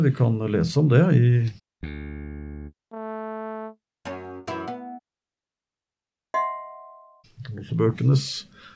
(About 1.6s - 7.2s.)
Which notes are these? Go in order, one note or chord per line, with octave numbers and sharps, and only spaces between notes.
D2
A3
F#2 C#4
F#2 E3 E4
B3
D#5 E5 F#5 C6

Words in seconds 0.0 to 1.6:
Vi kan lese om det i